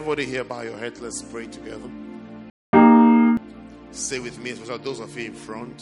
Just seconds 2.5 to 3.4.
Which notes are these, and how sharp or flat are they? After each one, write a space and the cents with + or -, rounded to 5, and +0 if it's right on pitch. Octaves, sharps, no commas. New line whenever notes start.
A#3 +0 D#4 -25 G4 +20